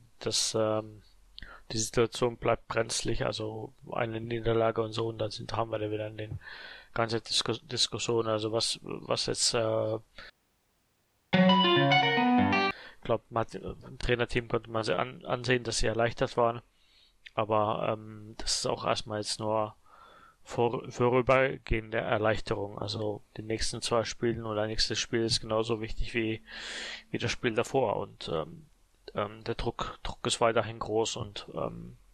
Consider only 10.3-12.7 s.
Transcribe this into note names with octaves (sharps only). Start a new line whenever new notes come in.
F#3
B5
F4
C#3
F#5
A#4
B3
G2
G4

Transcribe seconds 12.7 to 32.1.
glaube im Trainerteam konnte man an, ansehen, dass sie erleichtert waren, aber ähm, das ist auch erstmal jetzt nur vor, vorübergehende Erleichterung. Also die nächsten zwei Spielen oder nächstes Spiel ist genauso wichtig wie, wie das Spiel davor und ähm, ähm, der Druck, Druck ist weiterhin groß und ähm,